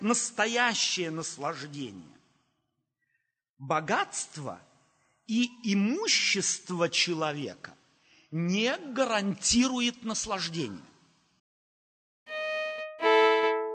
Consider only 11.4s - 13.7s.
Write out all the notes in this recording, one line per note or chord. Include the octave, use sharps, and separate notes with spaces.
D#5
E4 A4